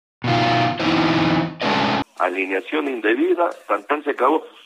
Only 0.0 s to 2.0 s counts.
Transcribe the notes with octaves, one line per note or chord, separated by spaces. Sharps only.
B2 D#3 F4
E3 B3 C4 D#4 E4 C5
G#3 A3 C#4 D4 B4 D#5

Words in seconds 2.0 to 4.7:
Alineación indebida, tan tan se acabó.